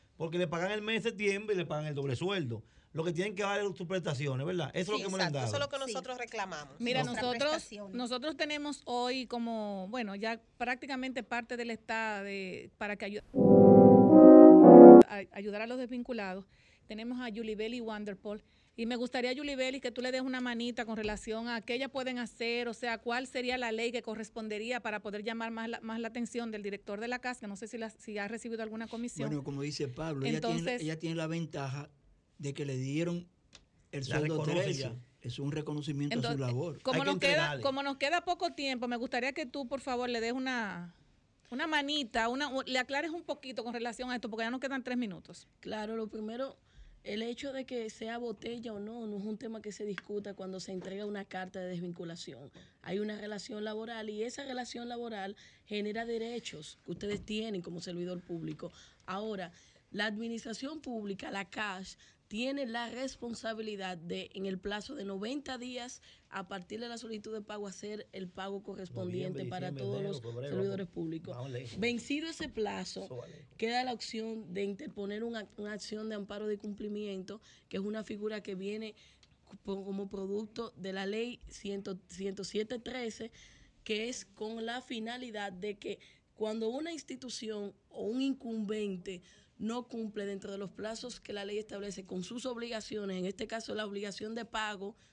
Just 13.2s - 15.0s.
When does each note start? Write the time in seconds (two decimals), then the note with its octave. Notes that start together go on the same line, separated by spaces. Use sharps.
13.36 G#1 A#2 F3 G3 B3 C4
14.09 F#3 C4 D#4
14.61 F3 G#3 B3 C#4 D4 F4